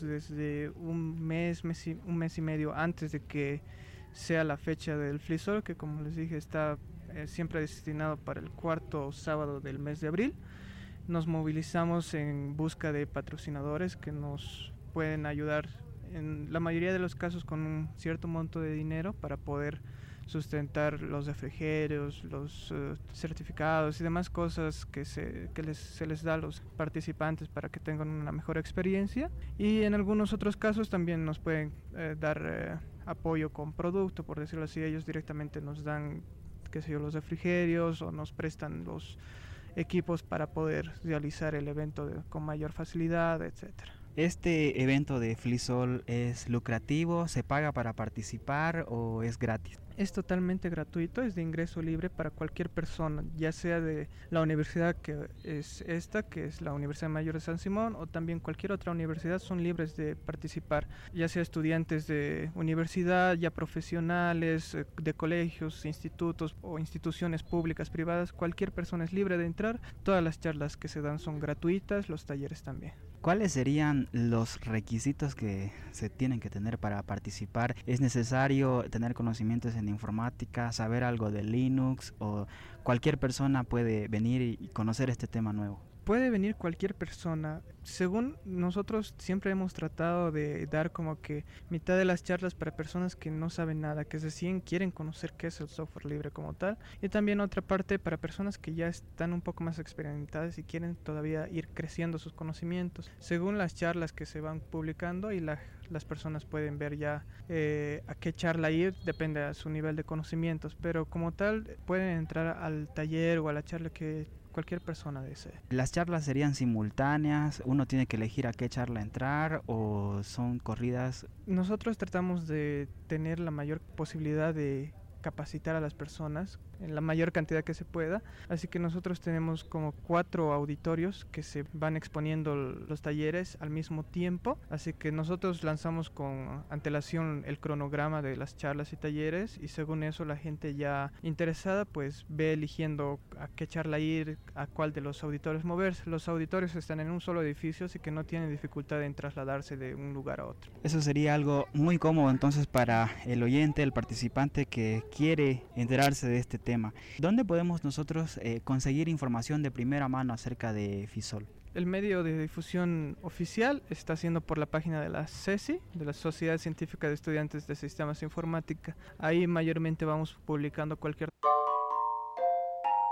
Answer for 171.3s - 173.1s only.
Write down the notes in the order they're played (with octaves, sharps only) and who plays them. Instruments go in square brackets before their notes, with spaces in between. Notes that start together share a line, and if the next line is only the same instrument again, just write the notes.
[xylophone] A4 D5 F#5 C6 D6
B5 C#6
A#5 C6
C5 F5
G#5 A#5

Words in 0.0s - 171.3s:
desde un mes, un mes y medio antes de que sea la fecha del Flisol, que como les dije está eh, siempre destinado para el cuarto sábado del mes de abril. Nos movilizamos en busca de patrocinadores que nos pueden ayudar en la mayoría de los casos con un cierto monto de dinero para poder sustentar los refrigerios, los eh, certificados y demás cosas que, se, que les, se les da a los participantes para que tengan una mejor experiencia. Y en algunos otros casos también nos pueden eh, dar eh, apoyo con producto, por decirlo así, ellos directamente nos dan, qué sé yo, los refrigerios o nos prestan los equipos para poder realizar el evento con mayor facilidad, etcétera. ¿Este evento de Flisol es lucrativo? ¿Se paga para participar o es gratis? Es totalmente gratuito, es de ingreso libre para cualquier persona, ya sea de la universidad que es esta, que es la Universidad Mayor de San Simón, o también cualquier otra universidad, son libres de participar, ya sea estudiantes de universidad, ya profesionales, eh, de colegios, institutos o instituciones públicas, privadas, cualquier persona es libre de entrar. Todas las charlas que se dan son gratuitas, los talleres también. ¿Cuáles serían los requisitos que se tienen que tener para participar? ¿Es necesario tener conocimientos en informática, saber algo de Linux o cualquier persona puede venir y conocer este tema nuevo? Puede venir cualquier persona. Según nosotros siempre hemos tratado de dar como que mitad de las charlas para personas que no saben nada, que recién quieren conocer qué es el software libre como tal, y también otra parte para personas que ya están un poco más experimentadas y quieren todavía ir creciendo sus conocimientos. Según las charlas que se van publicando y las personas pueden ver ya eh, a qué charla ir, depende de su nivel de conocimientos, pero como tal pueden entrar al taller o a la charla que cualquier persona desee. ¿Las charlas serían simultáneas? ¿Uno tiene que elegir a qué charla entrar o son corridas? Nosotros tratamos de tener la mayor posibilidad de capacitar a las personas en la mayor cantidad que se pueda. Así que nosotros tenemos como cuatro auditorios que se van exponiendo los talleres al mismo tiempo. Así que nosotros lanzamos con antelación el cronograma de las charlas y talleres y según eso la gente ya interesada pues ve eligiendo a qué charla ir, a cuál de los auditorios moverse. Los auditorios están en un solo edificio así que no tienen dificultad en trasladarse de un lugar a otro. Eso sería algo muy cómodo entonces para el oyente, el participante que quiere enterarse de este tema. ¿Dónde podemos nosotros eh, conseguir información de primera mano acerca de FISOL? El medio de difusión oficial está siendo por la página de la CESI, de la Sociedad Científica de Estudiantes de Sistemas Informática. Ahí mayormente vamos publicando cualquier